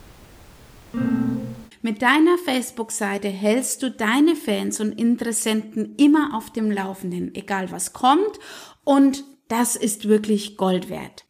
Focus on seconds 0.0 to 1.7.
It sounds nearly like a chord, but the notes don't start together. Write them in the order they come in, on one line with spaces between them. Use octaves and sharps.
A#3 C4 B2 A3